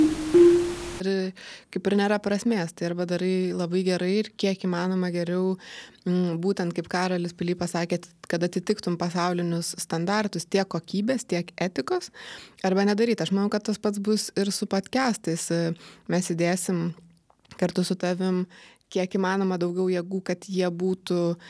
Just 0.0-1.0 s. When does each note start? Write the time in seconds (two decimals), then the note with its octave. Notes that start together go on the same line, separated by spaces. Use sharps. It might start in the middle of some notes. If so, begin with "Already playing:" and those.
Already playing: D#4
0.34 F4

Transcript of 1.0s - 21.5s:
ir kaip ir nėra prasmės. Tai arba darai labai gerai ir kiek įmanoma geriau, būtent kaip Karolis Pily pasakė, kad atitiktum pasaulinius standartus tiek kokybės, tiek etikos, arba nedaryti. Aš manau, kad tas pats bus ir su podcastais. Mes įdėsim kartu su tavim kiek įmanoma daugiau jėgų, kad jie būtų